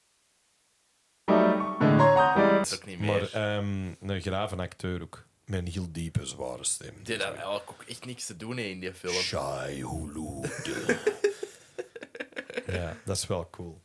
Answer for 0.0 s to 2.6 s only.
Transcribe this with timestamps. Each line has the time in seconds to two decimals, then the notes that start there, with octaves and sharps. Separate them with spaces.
1.28 F#3 G3 A3 D#4 A4 D5
1.60 C#6
1.80 A2 D3 E3 G#3
1.99 C#5 A#5 C6 G#6
2.16 F#5 A#5 D#6 G6
2.35 E3 G3 G#3 D5